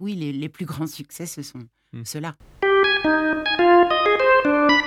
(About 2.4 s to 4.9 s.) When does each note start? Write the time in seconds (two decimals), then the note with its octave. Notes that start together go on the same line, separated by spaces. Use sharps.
2.63 G4
2.84 G#5
3.04 D#4
3.46 G#5
3.59 F4
3.91 D#5
4.06 G#4
4.20 C5
4.45 D4
4.69 B5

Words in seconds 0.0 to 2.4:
oui, les, plus grands succès, ce sont hmm. ceux-là.